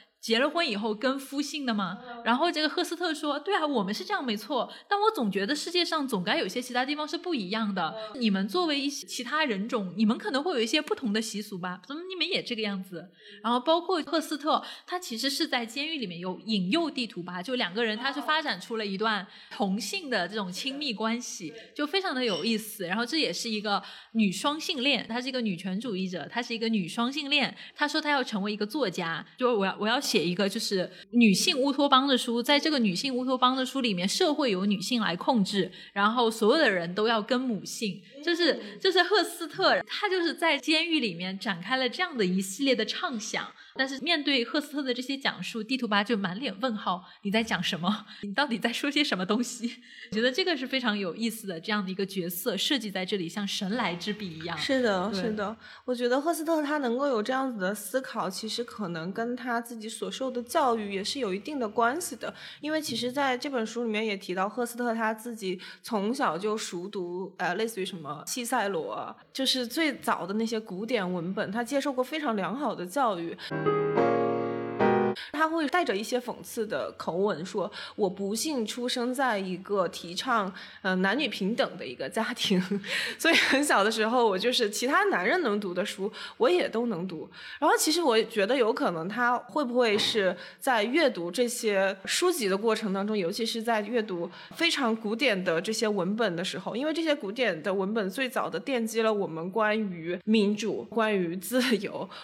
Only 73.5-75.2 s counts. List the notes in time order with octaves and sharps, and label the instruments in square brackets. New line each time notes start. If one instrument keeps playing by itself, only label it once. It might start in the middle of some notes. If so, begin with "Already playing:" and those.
Already playing: [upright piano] D#3 G3 C#4 E4
[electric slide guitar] G#4
[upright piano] A#2 A#3 C#4
B2 G#3 B3 G4 A#4